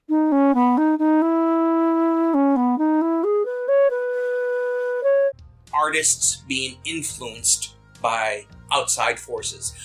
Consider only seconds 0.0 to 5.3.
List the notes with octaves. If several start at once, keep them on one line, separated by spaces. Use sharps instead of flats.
D#4
C#4
B3
D#4
D#4
E4
C#4
B3
D#4
E4
G#4
B4
C#5
B4
C#5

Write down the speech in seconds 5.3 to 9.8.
artists being influenced by outside forces.